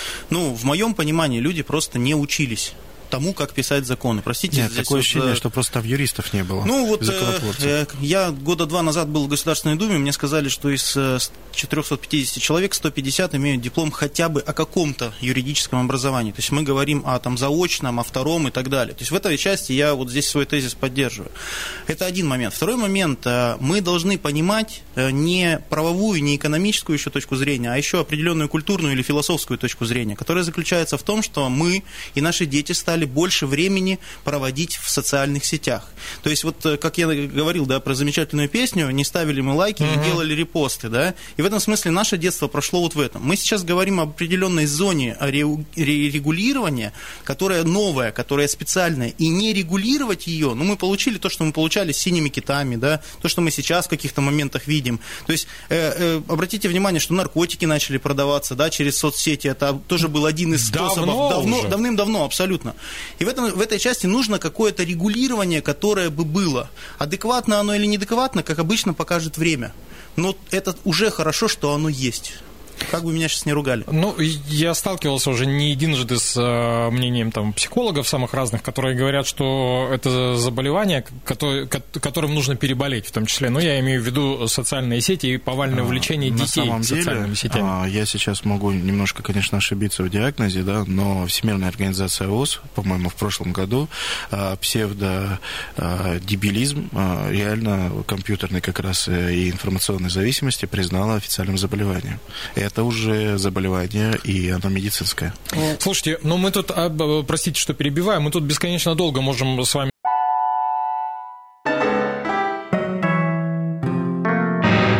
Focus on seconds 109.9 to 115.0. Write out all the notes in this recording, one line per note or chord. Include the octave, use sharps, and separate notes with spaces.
F#5 A5 B5
C#3 B3 D#4 A5
C#2 G#3 B3 A4 A5
E4 G4
F#3 D#5
E3 C#5 E5
C3 F3
A3 A#3
A2 F#3 G3 D#4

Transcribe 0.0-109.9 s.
ну, в моем понимании, люди просто не учились тому, как писать законы. Простите, Нет, такое вот, ощущение, э, что просто там юристов не было. Ну вот э, э, я года два назад был в Государственной Думе, мне сказали, что из 450 человек 150 имеют диплом хотя бы о каком-то юридическом образовании. То есть мы говорим о там заочном, о втором и так далее. То есть в этой части я вот здесь свой тезис поддерживаю. Это один момент. Второй момент. Мы должны понимать не правовую, не экономическую еще точку зрения, а еще определенную культурную или философскую точку зрения, которая заключается в том, что мы и наши дети стали стали больше времени проводить в социальных сетях. То есть вот, э, как я говорил, да, про замечательную песню, не ставили мы лайки, не делали репосты, да, и в этом смысле наше детство прошло вот в этом. Мы сейчас говорим об определенной зоне регулирования, которая новая, которая специальная, и не регулировать ее, ну, мы получили то, что мы получали с синими китами, да, то, что мы сейчас в каких-то моментах видим. То есть, э, э, обратите внимание, что наркотики начали продаваться, да, через соцсети, это тоже был один из давно способов. Давно, давным-давно, абсолютно. И в, этом, в этой части нужно какое-то регулирование, которое бы было. Адекватно оно или неадекватно, как обычно, покажет время. Но это уже хорошо, что оно есть. Как бы меня сейчас не ругали. Ну, я сталкивался уже не единожды с э, мнением там, психологов самых разных, которые говорят, что это заболевание, которое, которым нужно переболеть в том числе. Но я имею в виду социальные сети и повальное а, увлечение а, детей на самом социальными деле, сетями. А, я сейчас могу немножко, конечно, ошибиться в диагнозе, да, но Всемирная организация ООС, по-моему, в прошлом году а, псевдодебилизм а, реально компьютерной как раз э, и информационной зависимости признала официальным заболеванием. И это уже заболевание, и оно медицинское. Слушайте, ну мы тут, а, простите, что перебиваю, мы тут бесконечно долго можем с вами